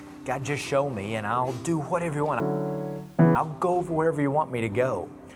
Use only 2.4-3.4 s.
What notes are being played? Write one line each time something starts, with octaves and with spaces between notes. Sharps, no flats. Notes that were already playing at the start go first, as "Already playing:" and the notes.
Already playing: D3 F#3 C#4 E4
C#3 E3 B3 E4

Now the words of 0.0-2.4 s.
God, just show me, and I'll do whatever you want.